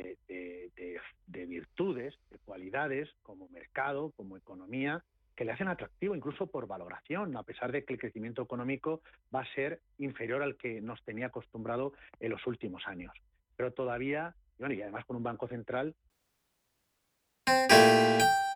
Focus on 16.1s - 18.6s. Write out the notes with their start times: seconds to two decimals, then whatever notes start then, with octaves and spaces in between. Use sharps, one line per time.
17.47 C4
17.70 A#2 A3 E4 G4
18.20 G5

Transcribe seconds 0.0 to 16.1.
de, virtudes, de cualidades como mercado, como economía, que le hacen atractivo incluso por valoración, a pesar de que el crecimiento económico va a ser inferior al que nos tenía acostumbrado en los últimos años. Pero todavía, y, bueno, y además con un banco central